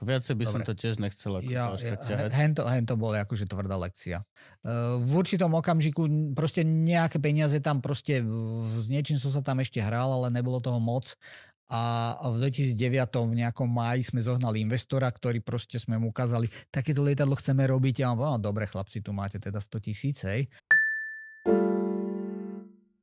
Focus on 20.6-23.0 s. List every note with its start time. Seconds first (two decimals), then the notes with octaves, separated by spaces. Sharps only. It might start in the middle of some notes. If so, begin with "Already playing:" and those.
20.71 A6
21.46 G3 A3 F4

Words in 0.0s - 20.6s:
Viacej by Dobre. som to tiež nechcel ako ja, ja, tak Hento, hento bol akože tvrdá lekcia. E, v určitom okamžiku proste nejaké peniaze tam proste s niečím som sa tam ešte hral, ale nebolo toho moc a v 2009 v nejakom máji sme zohnali investora, ktorý proste sme mu ukázali, takéto lietadlo chceme robiť a on no, dobre chlapci, tu máte teda 100 tisíc.